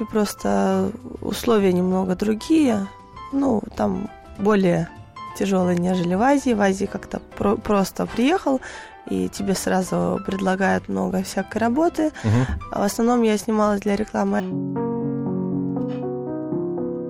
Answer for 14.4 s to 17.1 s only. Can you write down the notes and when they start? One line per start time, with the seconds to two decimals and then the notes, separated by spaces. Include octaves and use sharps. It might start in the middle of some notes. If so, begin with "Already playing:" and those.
Already playing: F#3
14.51 C#3
14.76 A#3
15.01 C#3
15.26 F#3
15.52 C#3
15.76 B3
16.03 F#4
16.27 D#4
16.52 F3
16.78 B3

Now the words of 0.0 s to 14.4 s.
просто условия немного другие. Ну, там более тяжелые, нежели в Азии. В Азии как-то про- просто приехал, и тебе сразу предлагают много всякой работы. А в основном я снималась для рекламы